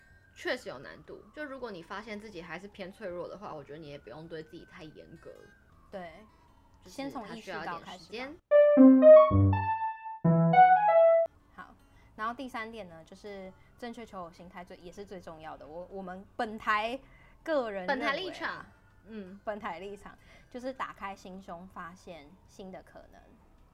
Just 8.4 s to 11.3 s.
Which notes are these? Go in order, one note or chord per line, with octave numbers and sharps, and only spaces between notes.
D5
C4
D#5
C#6
G2
A5
E3
F#5
G#5
E5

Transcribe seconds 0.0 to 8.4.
确实有难度。就如果你发现自己还是偏脆弱的话，我觉得你也不用对自己太严格。对，先从意识到开始。